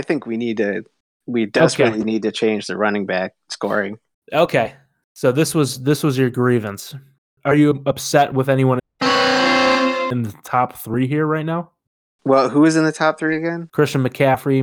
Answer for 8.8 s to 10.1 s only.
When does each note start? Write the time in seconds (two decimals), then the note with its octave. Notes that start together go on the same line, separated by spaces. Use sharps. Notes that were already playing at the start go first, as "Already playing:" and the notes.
9.02 C4 B4 C#5 F#6
9.41 F4 C5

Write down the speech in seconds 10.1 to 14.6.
in the top three here right now? Well, who is in the top three again? Christian McCaffrey,